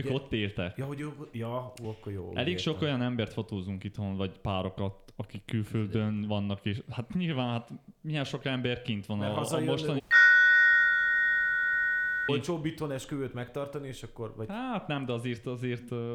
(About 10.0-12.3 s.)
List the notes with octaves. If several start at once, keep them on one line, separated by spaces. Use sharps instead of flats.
F6 F#6 A#6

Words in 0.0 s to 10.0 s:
ők egy- ott éltek. Ja, hogy ők, ja, akkor jó. Elég értem. sok olyan embert fotózunk itthon, vagy párokat, akik külföldön vannak, és hát nyilván, hát milyen sok ember kint van Mert a, a mostani...